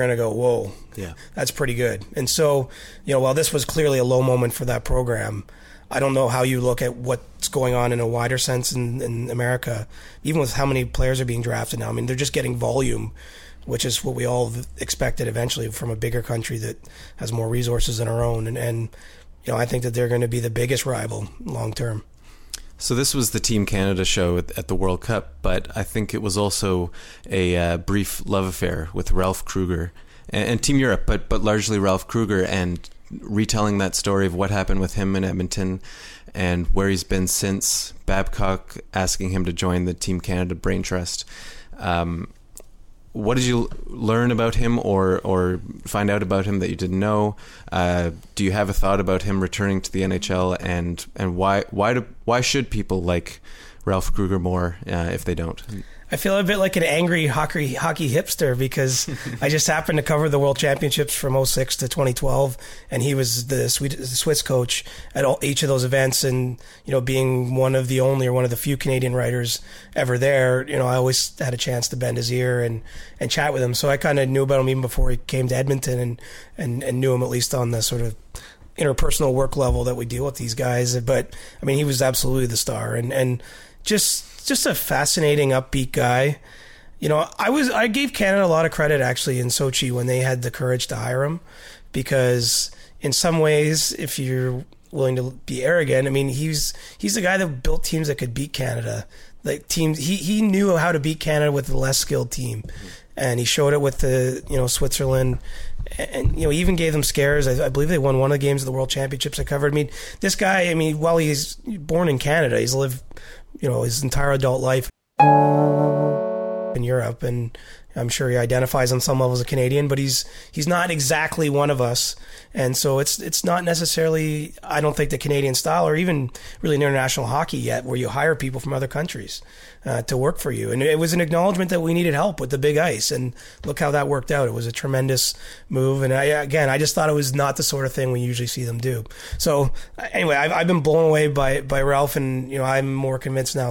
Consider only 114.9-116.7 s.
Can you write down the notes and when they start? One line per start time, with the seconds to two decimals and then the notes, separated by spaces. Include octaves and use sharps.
115.20 D3 F#3 A3 G#5